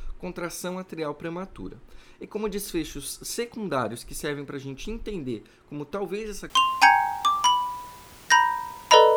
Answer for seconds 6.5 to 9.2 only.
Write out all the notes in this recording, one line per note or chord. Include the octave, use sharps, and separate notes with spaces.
C6 F7
G5 G#5 A#5 G6 G#6 C#7
D6
B5 F#7
A#5 B5 G6 A#6
A4 B4 D5 D#5 A#5 B5